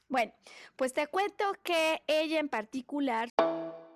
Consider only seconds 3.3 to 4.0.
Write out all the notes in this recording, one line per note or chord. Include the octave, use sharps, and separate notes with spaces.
E3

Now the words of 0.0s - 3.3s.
Bueno, pues te cuento que ella en particular